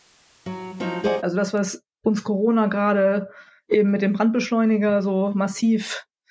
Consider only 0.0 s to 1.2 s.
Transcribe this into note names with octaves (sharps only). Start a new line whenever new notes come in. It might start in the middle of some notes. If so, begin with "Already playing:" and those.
F#3
F3 F#3 D#4
G#4 C5 D5 D#5 F#5 G#5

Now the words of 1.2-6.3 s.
Also das, was uns Corona gerade eben mit dem Brandbeschleuniger so massiv